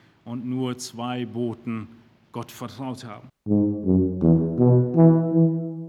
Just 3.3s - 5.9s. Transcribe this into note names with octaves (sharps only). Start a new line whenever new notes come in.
G#2
F#2
E2
B2
E3
E3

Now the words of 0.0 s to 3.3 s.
und nur zwei Boten Gott vertraut haben.